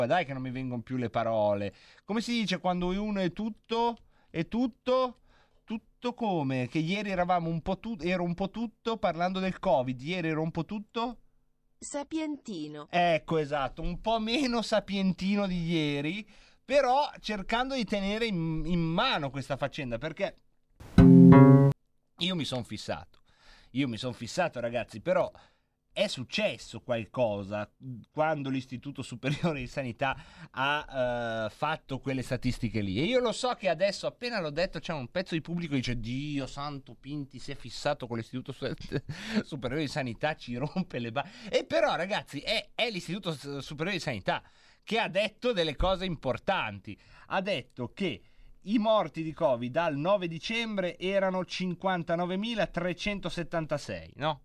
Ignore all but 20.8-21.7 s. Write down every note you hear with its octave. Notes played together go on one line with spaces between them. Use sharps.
C3 F3
C#3